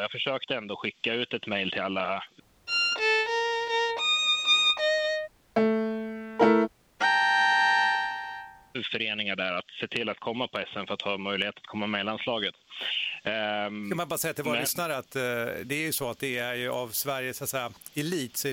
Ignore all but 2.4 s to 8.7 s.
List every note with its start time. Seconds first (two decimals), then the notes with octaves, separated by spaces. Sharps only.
2.70 F6
2.99 A4
3.29 A#4
3.70 A#4
4.00 D#6
4.48 D#6
4.80 D#5
5.56 A3
6.39 A3 E4 A#4
7.00 G5 A5 A#5